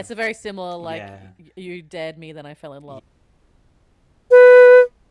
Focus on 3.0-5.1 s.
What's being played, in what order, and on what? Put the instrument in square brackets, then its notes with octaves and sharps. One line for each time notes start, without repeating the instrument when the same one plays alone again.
[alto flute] B4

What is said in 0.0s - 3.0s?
Yeah, it's a very similar like Yeah. you dared me, then I fell in love.